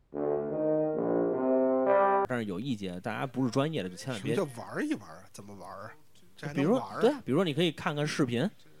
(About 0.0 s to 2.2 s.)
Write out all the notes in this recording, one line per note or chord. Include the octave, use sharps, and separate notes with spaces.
D2
D#3
A#1
C3
G3